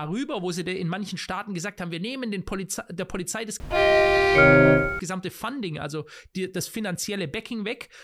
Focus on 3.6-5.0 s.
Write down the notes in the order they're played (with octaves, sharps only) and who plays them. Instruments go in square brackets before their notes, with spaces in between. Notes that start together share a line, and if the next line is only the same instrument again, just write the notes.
[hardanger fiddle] F4 G4 [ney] D#5
[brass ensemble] C3 D#3 [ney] C#5 [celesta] F6 C#7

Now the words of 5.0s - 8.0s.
gesamte Funding, also die, das finanzielle Backing weg.